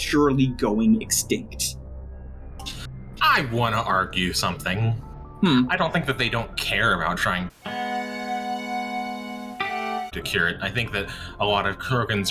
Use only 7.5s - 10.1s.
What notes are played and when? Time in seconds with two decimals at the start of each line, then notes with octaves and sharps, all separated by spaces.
7.66 G#3 B3 F#5
9.60 A3 G4 F#5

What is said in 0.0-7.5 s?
surely going extinct. I want to argue something. Hmm. I don't think that they don't care about trying